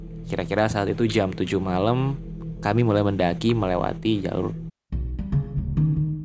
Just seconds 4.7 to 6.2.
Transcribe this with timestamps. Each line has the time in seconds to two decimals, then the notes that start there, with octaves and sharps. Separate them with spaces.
4.92 B1
5.19 G3
5.32 C#3
5.57 D1 F#3
5.77 D#3 C#4
5.96 D#3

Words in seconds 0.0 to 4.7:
Kira-kira saat itu jam 7 malam, kami mulai mendaki melewati jalur